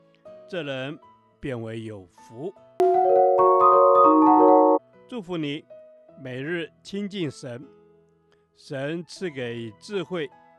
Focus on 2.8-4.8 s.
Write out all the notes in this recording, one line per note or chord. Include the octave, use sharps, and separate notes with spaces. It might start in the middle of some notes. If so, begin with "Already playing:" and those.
Already playing: F#4 F5
F#5
A#4 C#5
F#5
F#4 A#5 C#6
C6 D#6
A#4 C#5
D#6
D#4 A#5 C#6
A5
F#5 A#5
F#4 A#4 C#5
F#5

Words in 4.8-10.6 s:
祝福你，每日亲近神，神赐给智慧、